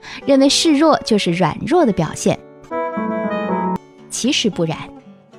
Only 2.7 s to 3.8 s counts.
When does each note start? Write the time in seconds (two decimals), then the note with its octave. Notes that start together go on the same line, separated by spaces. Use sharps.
2.71 B3 E4
2.91 E4
2.97 A3
3.10 E4
3.24 G#3
3.30 D#5
3.49 F#3 E4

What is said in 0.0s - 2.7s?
认为示弱就是软弱的表现，